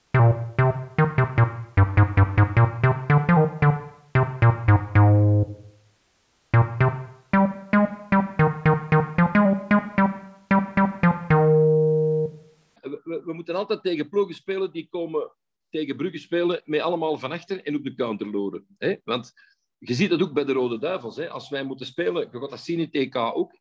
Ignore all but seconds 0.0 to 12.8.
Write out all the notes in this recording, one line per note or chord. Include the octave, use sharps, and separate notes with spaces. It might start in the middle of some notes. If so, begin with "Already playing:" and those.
C3
A#2
C3
D#3
C3
A#2
G2
G#2
G2
G#2
A#2
C3
D3
F3
D#3
D3
C3
A#2
G#2
G#2
A#2
C3
G3
G#3
G3
D#3
D#3
D#3
F3
G#3
G3
G#3
G3
G3
G3
F3
D#3